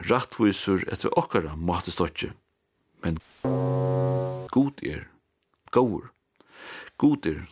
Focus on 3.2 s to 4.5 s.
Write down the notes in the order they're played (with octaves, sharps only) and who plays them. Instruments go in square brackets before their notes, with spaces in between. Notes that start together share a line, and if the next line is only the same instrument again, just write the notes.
[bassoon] F#2 [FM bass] C3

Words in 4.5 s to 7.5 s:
god er gaur goder,